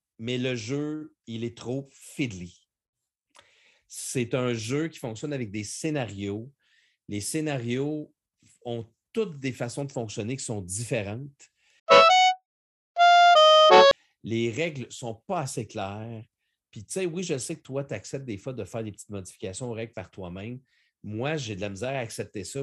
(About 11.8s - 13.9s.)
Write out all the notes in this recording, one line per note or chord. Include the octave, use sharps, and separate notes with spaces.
B4 C#5 E5
F#5
F5
D#5
F#4 A4 C#5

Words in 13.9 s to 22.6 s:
les règles ne sont pas assez claires. Puis, tu sais, oui, je sais que toi, tu acceptes des fois de faire des petites modifications aux règles par toi-même. Moi, j'ai de la misère à accepter ça.